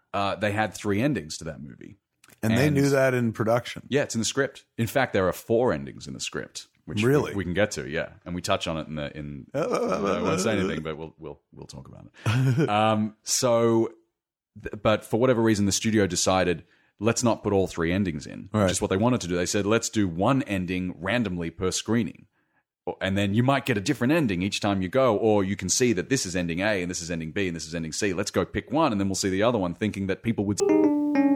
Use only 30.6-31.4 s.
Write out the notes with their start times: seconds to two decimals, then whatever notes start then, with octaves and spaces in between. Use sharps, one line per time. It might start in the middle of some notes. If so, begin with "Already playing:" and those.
Already playing: G4 G#4
30.69 D#4
30.84 D4
31.15 C#4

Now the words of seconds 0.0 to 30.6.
Uh, they had three endings to that movie. And, they knew that in production. Yeah, it's in the script. In fact, there are four endings in the script, which Really? we, we can get to. Yeah, and we touch on it in the in. I won't say anything, but we'll we'll we'll talk about it. um, so, th- but for whatever reason, the studio decided let's not put all three endings in, Right. which is what they wanted to do. They said let's do one ending randomly per screening. And then you might get a different ending each time you go, or you can see that this is ending A and this is ending B and this is ending C. Let's go pick one, and then we'll see the other one, thinking that people would